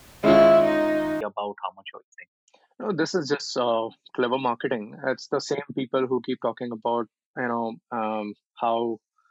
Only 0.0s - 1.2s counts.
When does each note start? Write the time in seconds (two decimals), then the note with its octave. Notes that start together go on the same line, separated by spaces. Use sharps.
0.24 G#3 C#4 E4 F4
0.64 D#4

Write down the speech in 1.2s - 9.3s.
about how much you're eating. no this is just uh, clever marketing it's the same people who keep talking about you know um, how